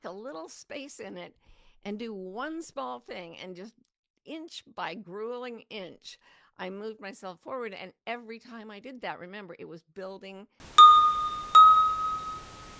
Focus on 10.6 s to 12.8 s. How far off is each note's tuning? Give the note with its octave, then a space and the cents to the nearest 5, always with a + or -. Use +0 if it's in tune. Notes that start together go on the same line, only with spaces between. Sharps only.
D#6 -20
D#6 +30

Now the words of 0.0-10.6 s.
a little space in it and do one small thing and just inch by grueling inch I moved myself forward. And every time I did that, remember, it was building